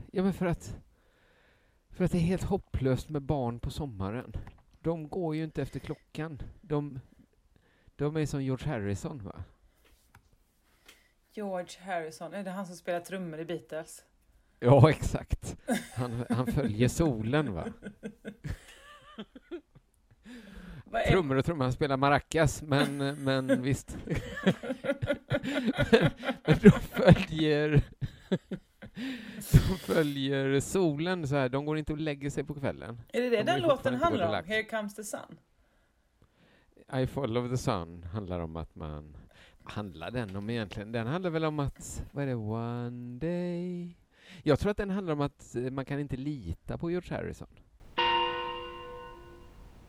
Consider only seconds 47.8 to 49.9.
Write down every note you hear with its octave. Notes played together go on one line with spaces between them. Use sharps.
F4 B4 A#5